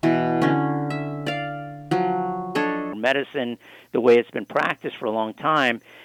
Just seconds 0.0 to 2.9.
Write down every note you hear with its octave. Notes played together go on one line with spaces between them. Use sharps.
B2 E3
D3 C#4
E5
D5 F5
F3 F#3
D4 A4 C#5 D#5